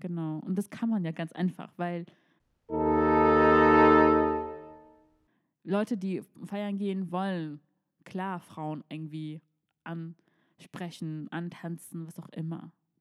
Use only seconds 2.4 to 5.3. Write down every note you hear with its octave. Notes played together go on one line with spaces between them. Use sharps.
D#2 D#4 A4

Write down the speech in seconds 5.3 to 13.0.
Leute, die feiern gehen wollen, klar, Frauen irgendwie ansprechen, antanzen, was auch immer.